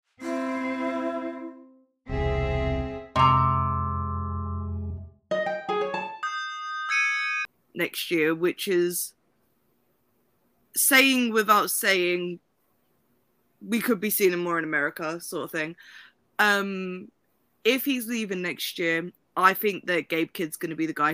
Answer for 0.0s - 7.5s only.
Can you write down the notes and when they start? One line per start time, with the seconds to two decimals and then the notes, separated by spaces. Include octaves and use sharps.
0.22 C4 E4
2.09 E1 C2 C4 G#4 E5
3.16 F2 C3 G#3 A#5 C6 D6 E6
5.31 D#5
5.46 G5
5.69 G#4
5.81 C#5
5.94 A5
6.23 D#6 G6
6.89 E6 G#6 C#7 D#7